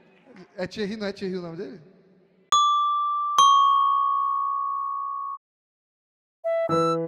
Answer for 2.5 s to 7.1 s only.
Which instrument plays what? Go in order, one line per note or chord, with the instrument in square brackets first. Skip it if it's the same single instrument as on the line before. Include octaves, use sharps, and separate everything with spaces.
[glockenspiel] D6
C#6
[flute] E5
[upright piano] E3 B4 [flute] E6